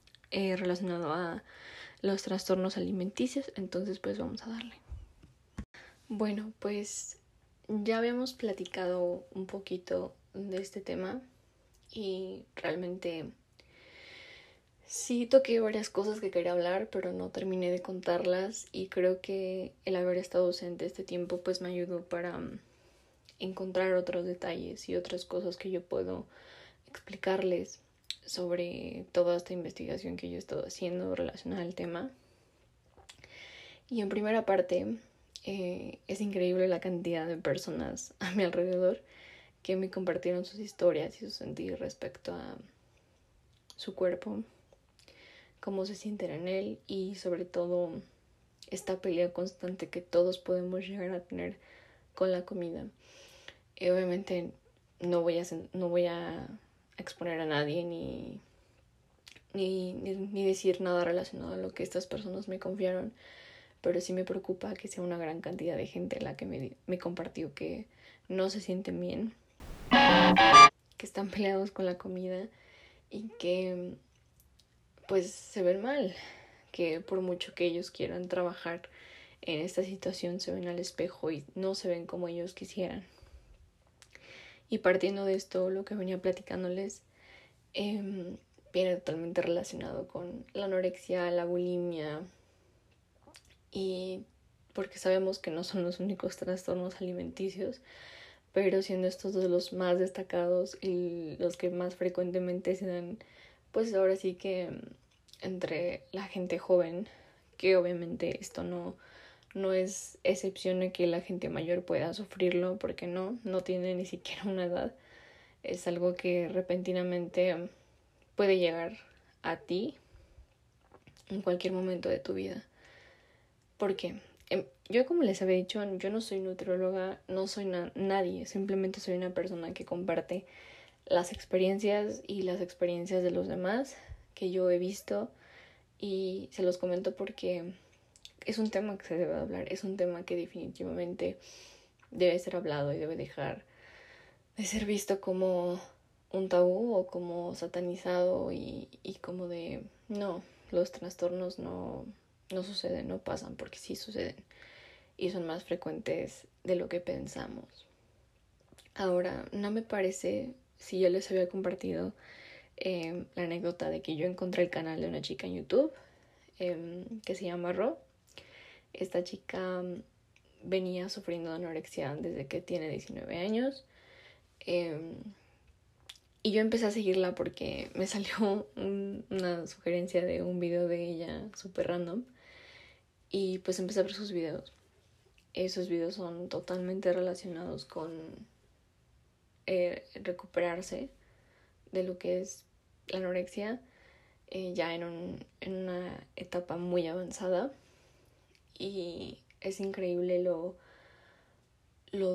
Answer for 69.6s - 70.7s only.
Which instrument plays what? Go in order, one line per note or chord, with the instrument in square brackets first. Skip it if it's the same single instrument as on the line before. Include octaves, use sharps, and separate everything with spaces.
[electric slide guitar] B3 C#5 G#5
F#3 D4 C5
E4 C#5 G5
[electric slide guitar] D3 G#4 F5 [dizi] D6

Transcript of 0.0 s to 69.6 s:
eh, relacionado a los trastornos alimenticios, entonces pues vamos a darle. Bueno, pues ya habíamos platicado un poquito de este tema y realmente Sí, toqué varias cosas que quería hablar, pero no terminé de contarlas y creo que el haber estado ausente este tiempo pues me ayudó para mm, encontrar otros detalles y otras cosas que yo puedo explicarles sobre toda esta investigación que yo he estado haciendo relacionada al tema. Y en primera parte, eh, es increíble la cantidad de personas a mi alrededor que me compartieron sus historias y sus sentir respecto a su cuerpo, cómo se sienten en él y sobre todo esta pelea constante que todos podemos llegar a tener con la comida. Y obviamente no voy a, no voy a exponer a nadie ni, ni, ni, decir nada relacionado a lo que estas personas me confiaron, pero sí me preocupa que sea una gran cantidad de gente la que me, me compartió que no se sienten bien,